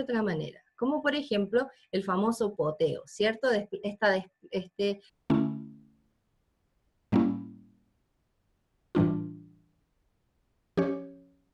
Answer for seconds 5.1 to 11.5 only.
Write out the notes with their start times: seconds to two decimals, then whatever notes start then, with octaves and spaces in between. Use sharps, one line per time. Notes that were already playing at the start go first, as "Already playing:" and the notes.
5.30 D3 A3 C#4 E4
7.12 A2 G3 A#3 C#4 E4
8.95 A2 E3 G3 D4 F4
10.77 F3 C#4 G4 C#5